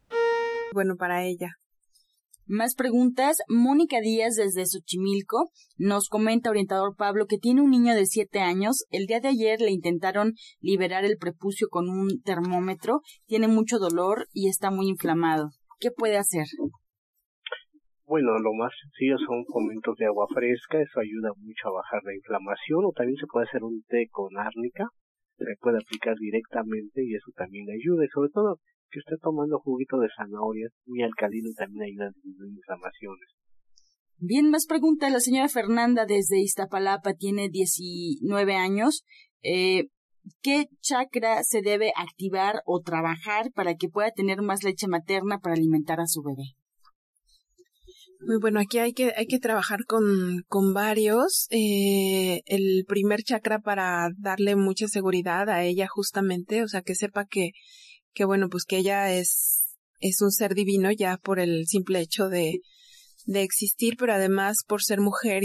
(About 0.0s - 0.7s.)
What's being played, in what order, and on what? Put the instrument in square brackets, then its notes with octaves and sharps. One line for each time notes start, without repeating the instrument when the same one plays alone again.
[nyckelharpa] A#4